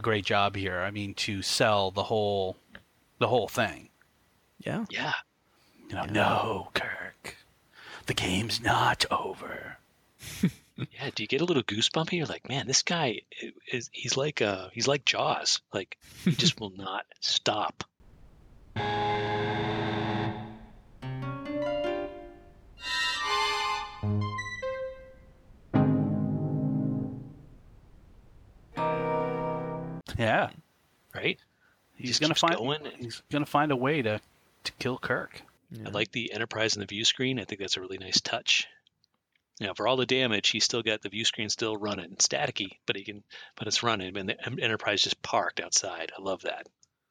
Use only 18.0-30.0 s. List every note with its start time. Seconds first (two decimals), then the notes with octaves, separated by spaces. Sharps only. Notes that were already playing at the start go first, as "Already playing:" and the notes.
18.77 A2 G#4
21.02 C3
21.22 C#4
21.45 D4
21.62 F5 B5
21.84 F4 G4
22.84 B5 E6 F6 G6 A6 A#6
23.22 G#4 A5 C6 D6 D#6 F#6
24.03 G#2
24.21 C6
24.38 B6
24.62 C5
25.73 G#2 B2 D3 D#3 G#3 C4
28.77 C3 E3 B3 C4 A#4 D#5 A#5 D6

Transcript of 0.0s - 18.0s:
great job here. I mean, to sell the whole, the whole thing. Yeah. yeah, You know, no, Kirk, the game's not over. yeah. Do you get a little goosebumpy? You're like, man, this guy is he's like uh he's like Jaws. Like he just will not stop.